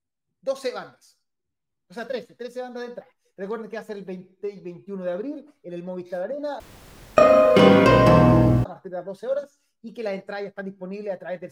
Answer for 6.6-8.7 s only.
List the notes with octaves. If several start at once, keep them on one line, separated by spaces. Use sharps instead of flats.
B3 C#4 C5 D#5
D#3 F3 G3 B3 C#4 B4
B1 G2 A4 C5 D#5
E2 G#2 E3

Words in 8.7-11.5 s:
a partir de las 12 horas y que las entradas están disponibles a través del